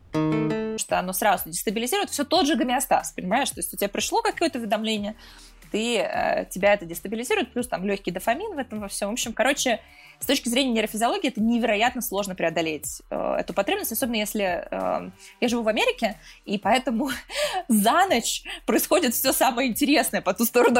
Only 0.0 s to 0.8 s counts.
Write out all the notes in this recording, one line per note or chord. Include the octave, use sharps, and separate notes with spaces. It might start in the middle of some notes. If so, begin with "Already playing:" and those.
D#3
A3
A3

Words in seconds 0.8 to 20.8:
что оно сразу дестабилизирует все тот же гомеостаз, понимаешь? То есть у тебя пришло какое-то уведомление, ты, э, тебя это дестабилизирует, плюс там легкий дофамин в этом во всем. В общем, короче, с точки зрения нейрофизиологии это невероятно сложно преодолеть э, эту потребность, особенно если э, я живу в Америке, и поэтому за ночь происходит все самое интересное по ту сторону